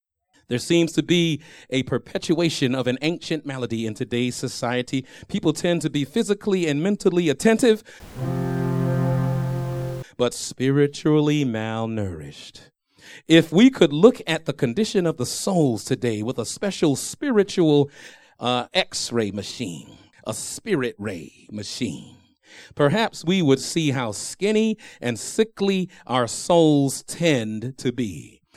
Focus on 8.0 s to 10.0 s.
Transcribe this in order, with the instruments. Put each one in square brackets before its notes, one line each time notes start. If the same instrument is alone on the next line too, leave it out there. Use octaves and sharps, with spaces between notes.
[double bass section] C3 F3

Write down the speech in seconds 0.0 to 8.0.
There seems to be a perpetuation of an ancient malady in today's society. People tend to be physically and mentally attentive,